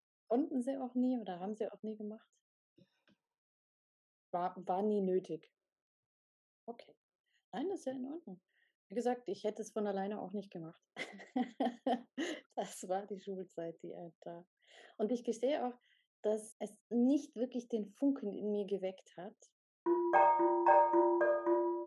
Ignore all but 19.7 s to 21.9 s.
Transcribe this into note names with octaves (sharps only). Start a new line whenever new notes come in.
F4
A4 D5 G5 A#5
F4
A4 D5 G5 A#5
F4
A4 D5
F4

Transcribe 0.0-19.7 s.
Konnten Sie auch nie oder haben Sie auch nie gemacht? War, war nie nötig. Okay. Nein, das ist ja in Ordnung. Wie gesagt, ich hätte es von alleine auch nicht gemacht. Das war die Schulzeit, die er da. Und ich gestehe auch, dass es nicht wirklich den Funken in mir geweckt hat,